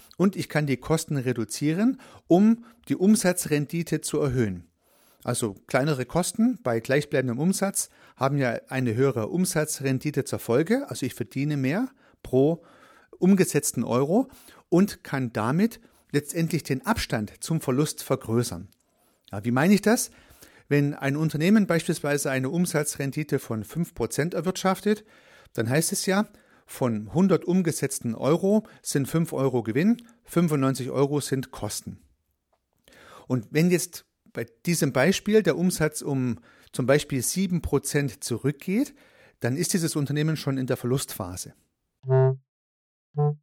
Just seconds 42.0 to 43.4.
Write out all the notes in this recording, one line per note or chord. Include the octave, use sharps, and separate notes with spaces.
C3
D3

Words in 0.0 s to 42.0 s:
und ich kann die Kosten reduzieren, um die Umsatzrendite zu erhöhen. Also kleinere Kosten bei gleichbleibendem Umsatz haben ja eine höhere Umsatzrendite zur Folge, also ich verdiene mehr pro umgesetzten Euro und kann damit letztendlich den Abstand zum Verlust vergrößern. Ja, wie meine ich das? Wenn ein Unternehmen beispielsweise eine Umsatzrendite von fünf Prozent erwirtschaftet, dann heißt es ja, von 100 umgesetzten Euro sind 5 Euro Gewinn, 95 Euro sind Kosten. Und wenn jetzt bei diesem Beispiel der Umsatz um zum Beispiel 7% zurückgeht, dann ist dieses Unternehmen schon in der Verlustphase.